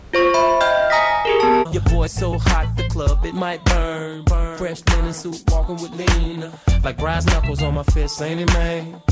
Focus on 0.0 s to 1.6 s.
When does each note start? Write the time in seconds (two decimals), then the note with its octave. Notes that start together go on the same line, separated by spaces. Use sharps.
0.13 F4 C5 C#6
0.34 E5 B5
0.61 D#5 E5 G5 F6 G6
0.90 G#5 A#5 D#6 A#6 B6
1.25 G4 G#4 A#4
1.40 B3 A5